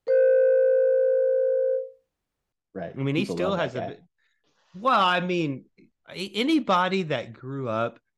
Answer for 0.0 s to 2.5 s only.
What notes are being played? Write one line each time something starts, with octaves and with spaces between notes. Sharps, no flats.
A#4 C5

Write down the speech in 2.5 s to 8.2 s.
right. I mean, he still has a. Well, I mean, anybody that grew up